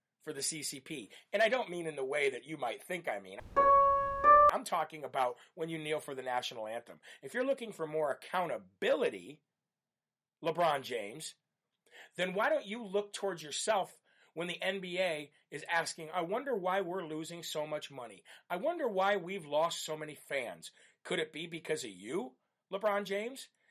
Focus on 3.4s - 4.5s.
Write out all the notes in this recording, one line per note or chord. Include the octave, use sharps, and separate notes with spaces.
C#5
D5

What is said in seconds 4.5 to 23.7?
I'm talking about when you kneel for the national anthem. If you're looking for more accountability, LeBron James, then why don't you look towards yourself when the NBA is asking, I wonder why we're losing so much money. I wonder why we've lost so many fans. Could it be because of you, LeBron James,